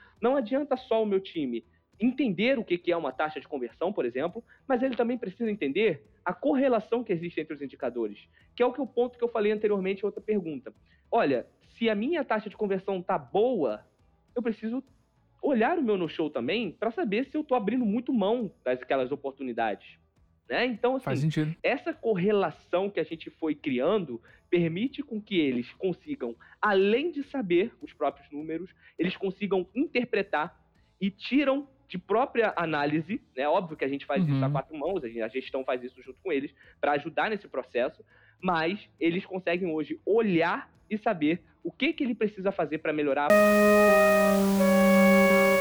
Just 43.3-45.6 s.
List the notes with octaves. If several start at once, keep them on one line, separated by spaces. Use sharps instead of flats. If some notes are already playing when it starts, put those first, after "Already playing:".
Already playing: G#3 D#5
G3
C#5
G3